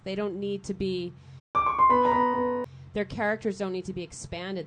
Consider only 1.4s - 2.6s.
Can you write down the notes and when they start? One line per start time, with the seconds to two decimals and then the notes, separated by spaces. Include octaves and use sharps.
1.55 D6
1.66 C#6
1.79 C6
1.89 B3 B5
2.05 A#5
2.12 B3 B5
2.34 B3